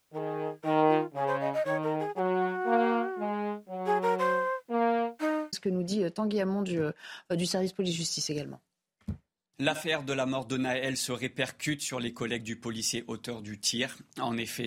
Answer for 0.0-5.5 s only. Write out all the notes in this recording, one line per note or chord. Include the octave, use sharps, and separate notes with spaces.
D#3 G#4 A#4
D#3 A#4
F4
C#3 G#4
C5
D#5
D#5
D#3 C#5
A#4
G#4
F#3 F#4 G#4
A#3
G#3
F#3
G#4
A#4
C5
A#3
D#4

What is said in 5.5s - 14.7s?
ce que nous dit Tanguy Hamon du, du service police-justice également. L'affaire de la mort de Naël se répercute sur les collègues du policier auteur du tir. En effet,